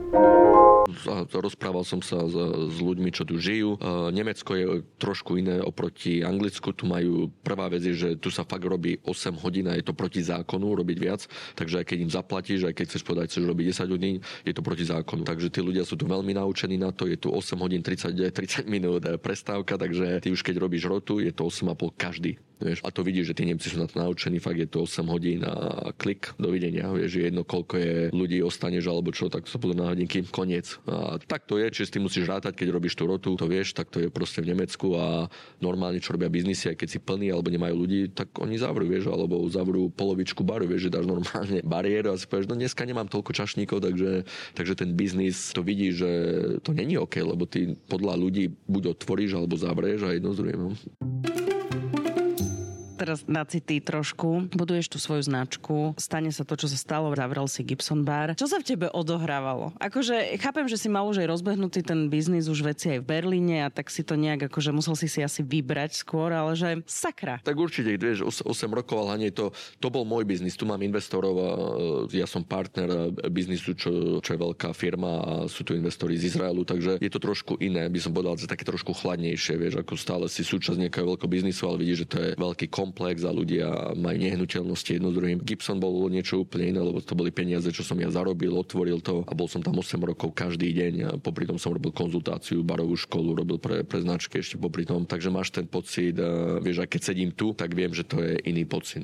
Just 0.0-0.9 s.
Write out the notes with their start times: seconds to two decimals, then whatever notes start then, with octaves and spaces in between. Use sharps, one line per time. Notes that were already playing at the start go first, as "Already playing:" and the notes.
Already playing: F4
0.13 D#4 C5 F5 A#5
0.23 F4
0.33 A#4
0.44 G#4
0.53 C5 G#5 C6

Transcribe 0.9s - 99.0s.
rozprával som sa s, s ľuďmi, čo tu žijú. Nemecko je trošku iné oproti Anglicku. Tu majú prvá vec je, že tu sa fakt robí 8 hodín a je to proti zákonu robiť viac. Takže aj keď im zaplatíš, aj keď chceš povedať, chceš robiť 10 hodín, je to proti zákonu. Takže tí ľudia sú tu veľmi naučení na to. Je tu 8 hodín 30, 30 minút prestávka, takže ty už keď robíš rotu, je to 8,5 každý. Vieš? A to vidíš, že tí Nemci sú na to naučení, fakt je to 8 hodín a klik, dovidenia. Vieš, že jedno, koľko je ľudí ostaneš alebo čo, tak sa budú na hodinky, koniec. A tak to je, či s tým musíš rátať, keď robíš tú rotu, to vieš, tak to je proste v Nemecku a normálne, čo robia biznisy, aj keď si plný alebo nemajú ľudí, tak oni zavrú, vieš, alebo zavrú polovičku baru, vieš, že dáš normálne bariéru a si povieš, no dneska nemám toľko čašníkov, takže, takže ten biznis to vidí, že to není OK, lebo ty podľa ľudí buď otvoríš alebo zavrieš a jedno z druhým. Teraz na city trošku, buduješ tú svoju značku, stane sa to, čo sa stalo, zavrel si Gibson Bar. Čo sa v tebe odohrávalo? Akože chápem, že si mal už aj rozbehnutý ten biznis, už veci aj v Berlíne a tak si to nejak, akože musel si si asi vybrať skôr, ale že sakra. Tak určite, vieš, 8 rokov, ale hlavne to, to bol môj biznis. Tu mám investorov e, ja som partner biznisu, čo, čo je veľká firma a sú tu investori z Izraelu, takže je to trošku iné, by som povedal, že také trošku chladnejšie, vieš, ako stále si súčasť nejakého veľkého biznisu, ale vidíš, že to je veľký kom komplex a ľudia majú nehnuteľnosti jedno druhým. Gibson bol niečo úplne iné, lebo to boli peniaze, čo som ja zarobil, otvoril to a bol som tam 8 rokov každý deň. A popri tom som robil konzultáciu, barovú školu, robil pre, pre značky ešte popri tom. Takže máš ten pocit, vieš, aj keď sedím tu, tak viem, že to je iný pocit.